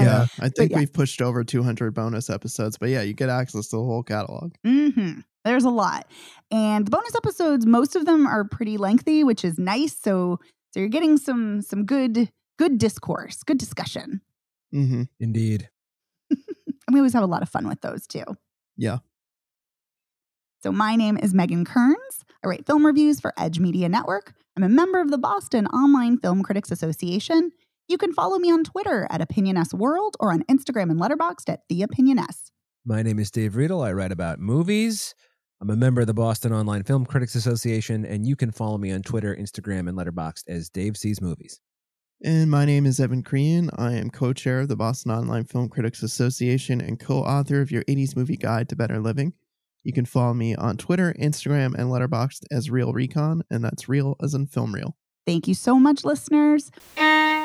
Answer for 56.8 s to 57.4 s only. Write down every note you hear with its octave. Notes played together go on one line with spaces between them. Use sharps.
D#4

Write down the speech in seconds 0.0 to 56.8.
Yeah, I think yeah. we've pushed over 200 bonus episodes, but yeah, you get access to the whole catalog. hmm There's a lot. And the bonus episodes, most of them are pretty lengthy, which is nice. So so you're getting some some good good discourse, good discussion. hmm Indeed. And we always have a lot of fun with those too. Yeah. So my name is Megan Kearns. I write film reviews for Edge Media Network. I'm a member of the Boston Online Film Critics Association. You can follow me on Twitter at Opinion S World or on Instagram and Letterboxd at The Opinion My name is Dave Riedel. I write about movies. I'm a member of the Boston Online Film Critics Association, and you can follow me on Twitter, Instagram, and Letterboxd as Dave Sees Movies. And my name is Evan Crean. I am co chair of the Boston Online Film Critics Association and co author of your 80s movie guide to better living. You can follow me on Twitter, Instagram, and Letterboxd as Reel Recon, and that's real as in film reel. Thank you so much, listeners.